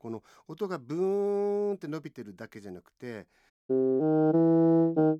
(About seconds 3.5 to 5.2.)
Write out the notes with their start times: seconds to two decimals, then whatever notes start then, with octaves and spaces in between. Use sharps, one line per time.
3.70 C3
4.00 D#3
4.33 E3
4.96 D#3